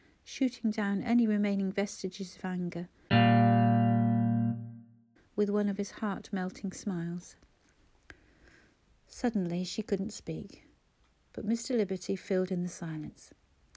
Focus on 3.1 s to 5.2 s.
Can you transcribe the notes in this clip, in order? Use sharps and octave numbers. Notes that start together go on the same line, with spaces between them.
A#2 G3